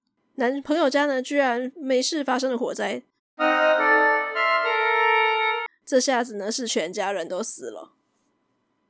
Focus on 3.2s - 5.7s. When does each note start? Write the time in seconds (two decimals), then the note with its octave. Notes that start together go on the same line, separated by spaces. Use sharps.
3.40 C4 D#4 D#5 F#5 D#6 F6
3.79 A4 D5
4.35 E5 C6 F6
4.64 A4 A#4 A#5